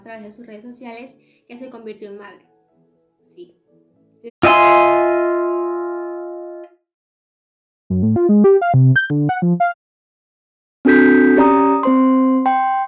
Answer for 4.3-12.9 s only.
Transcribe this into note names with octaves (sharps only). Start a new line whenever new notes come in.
F4 D#5 E5 G#5 C6
F#2
A2
F4
G#3
G4
F5
C3
G6
D3
F#5
F3
F5
C4 D4 F#4 A4 G6 B6
C#4 G4 D5 A#5 D#6
C4 C5 C6
G5 C6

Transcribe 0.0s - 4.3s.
través de sus redes sociales que se convirtió en madre. Si